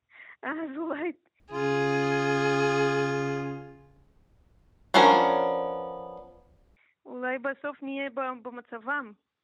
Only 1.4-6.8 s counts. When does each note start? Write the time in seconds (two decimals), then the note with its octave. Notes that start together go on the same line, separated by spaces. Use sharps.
1.52 C#3 F4 G#4
4.94 F3 B3 C#4 D4 A#4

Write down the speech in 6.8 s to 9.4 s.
אולי בסוף נהיה במצבם.